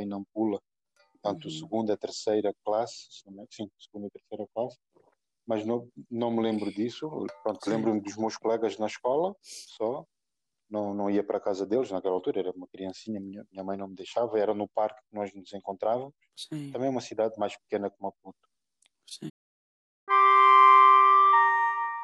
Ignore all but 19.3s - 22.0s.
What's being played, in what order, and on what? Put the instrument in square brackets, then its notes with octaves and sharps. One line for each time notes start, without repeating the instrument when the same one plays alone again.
[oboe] G4 [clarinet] C6
[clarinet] A#5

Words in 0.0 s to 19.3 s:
em Nampula, tanto uhum. segunda, terceira classe, sim, segunda e terceira classe, mas não, não me lembro disso. Pronto, lembro-me dos meus colegas na escola, só, não, não ia para a casa deles naquela altura, era uma criancinha, minha, minha mãe não me deixava, era no parque que nós nos encontrávamos. Sim. Também é uma cidade mais pequena que Maputo. Sim.